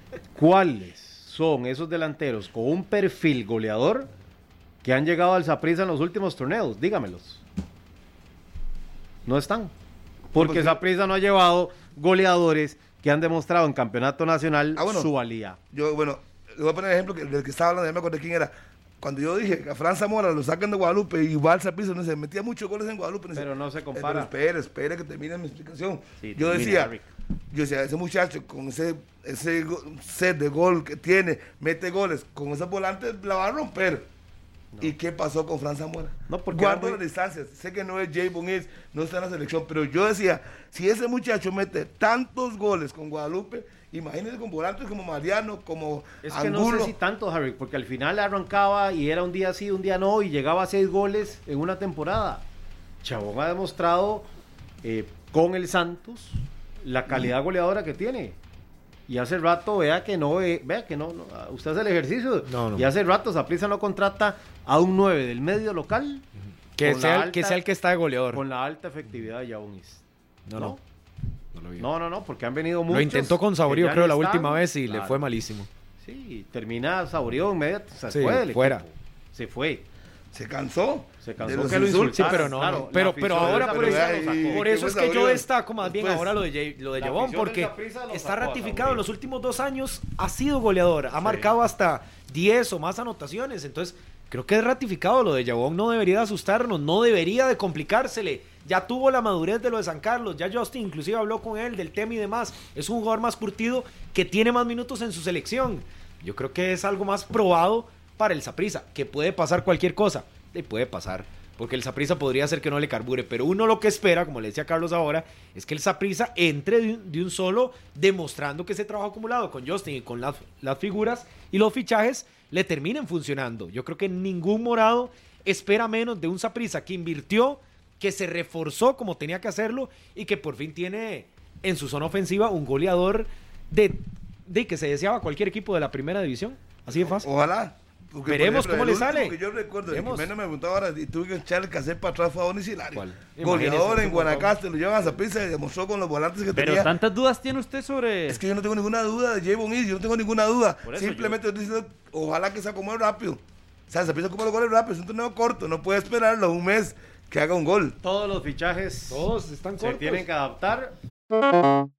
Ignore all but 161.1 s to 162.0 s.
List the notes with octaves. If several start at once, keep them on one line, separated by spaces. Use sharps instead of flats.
A3
C#4
F3
C#3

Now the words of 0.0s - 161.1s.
¿Cuáles son esos delanteros con un perfil goleador que han llegado al Saprissa en los últimos torneos? Dígamelos. No están. Porque Pues, Saprissa no ha llevado goleadores que han demostrado en campeonato nacional Ah, bueno. su valía. Yo, bueno, le voy a poner el ejemplo que, del que estaba hablando, ya me acordé quién era. Cuando yo dije que a Fran Zamora lo sacan de Guadalupe y al Zapriza, no se metía muchos goles en Guadalupe. Pero no se compara. pero espere, espere que termine mi explicación. Sí, yo decía, yo decía, ese muchacho con ese, ese set de gol que tiene, mete goles, con esos volantes la va a romper. ¿Y qué pasó con Fran Zamora? No, porque Guardo era las muy- distancias. Sé que no es Jay Bonís, no está en la selección, pero yo decía, si ese muchacho mete tantos goles con Guadalupe, imagínense con volantes como Mariano, como Es que no Angulo. sé si tanto, Harry, porque al final arrancaba y era un día sí, un día no, y llegaba a seis goles en una temporada. Chabón ha demostrado eh, con el Santos la calidad goleadora que tiene. Y hace rato vea que no, ve- vea que no, no, usted hace el ejercicio. No, no. Y hace rato Saprissa no contrata a un 9 del medio local Que sea, el- que alta- sea el que está de goleador. con la alta efectividad de Yabonis. No, no. No. No, no, no, porque han venido muchos. Lo intentó con Saborío, creo, la están. última vez y le fue malísimo. Sí, termina Saborío inmediato. Se Sí, fue del fuera. equipo. Se fue. Se cansó. Se de cansó los que lo insultos. Sí, pero no, Claro, Pero, pero ahora por sacó. por ¿qué eso es que yo destaco más bien Después. ahora lo de, lo de del porque está ratificado en los últimos dos años, ha sido goleador, ha marcado hasta 10 o más anotaciones, entonces creo que es ratificado lo de Yabón, no debería de asustarnos, no debería de complicársele, ya tuvo la madurez de lo de San Carlos, ya Justin inclusive habló con él del tema y demás, es un jugador más curtido que tiene más minutos en su selección, yo creo que es algo más probado para el Saprissa, que puede pasar cualquier cosa, le puede pasar. Porque el Saprissa podría ser que no le carbure, pero uno lo que espera, como le decía Carlos ahora, es que el Saprissa entre de un, solo, demostrando que ese trabajo acumulado con Justin y con las, las figuras y los fichajes le terminen funcionando. Yo creo que ningún morado espera menos de un Saprissa que invirtió, que se reforzó como tenía que hacerlo y que por fin tiene en su zona ofensiva un goleador de, de que se deseaba cualquier equipo de la primera división. Así de fácil. Ojalá. Porque, Veremos cómo el le sale. Que yo recuerdo, Veremos. que Jimena me preguntaba ahora y tuve que echar el cassette para atrás fue a Donis Hilario. Goleador en Guanacaste, lo llevan a Zaprisa y demostró con los volantes que Pero tenía. tantas dudas tiene usted sobre. Es que yo no tengo ninguna duda de Jay Bonís, yo no tengo ninguna duda. Simplemente estoy diciendo, ojalá que se acomode rápido. O sea, Zaprisa ocupa los goles rápido, es un torneo corto, no puede esperarlo un mes que haga un gol. Todos los fichajes Todos están se cortos. tienen que adaptar